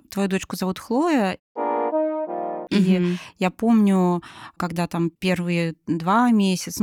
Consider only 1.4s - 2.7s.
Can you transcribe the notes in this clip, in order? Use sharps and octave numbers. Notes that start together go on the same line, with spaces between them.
A#3 B3 D4 F4 G#4 A#4
D#4
F3 G3 A#3 D#4 F4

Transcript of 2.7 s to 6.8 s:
угу. и я помню, когда там первые два месяца,